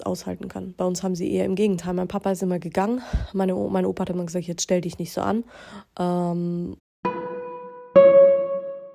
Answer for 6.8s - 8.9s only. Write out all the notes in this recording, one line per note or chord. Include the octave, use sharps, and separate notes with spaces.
B4
C#5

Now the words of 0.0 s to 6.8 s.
aushalten kann. Bei uns haben sie eher im Gegenteil. Mein Papa ist immer gegangen, meine, mein Opa hat immer gesagt, jetzt stell dich nicht so an. Ähm,